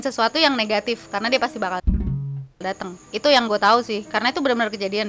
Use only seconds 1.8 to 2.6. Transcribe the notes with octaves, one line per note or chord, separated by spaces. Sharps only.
G3
G#3
F#3
C#3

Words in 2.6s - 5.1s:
datang itu yang gue tahu sih karena itu benar-benar kejadian